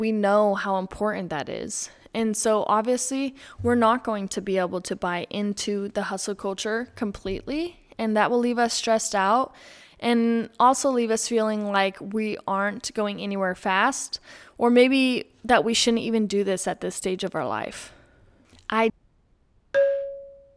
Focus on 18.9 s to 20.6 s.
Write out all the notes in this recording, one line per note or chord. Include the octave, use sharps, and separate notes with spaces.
C#5